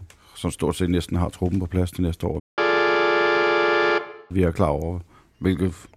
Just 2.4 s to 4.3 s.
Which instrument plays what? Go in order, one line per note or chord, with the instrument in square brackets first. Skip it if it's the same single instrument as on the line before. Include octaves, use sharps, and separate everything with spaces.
[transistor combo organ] F4 G#4 A4 D5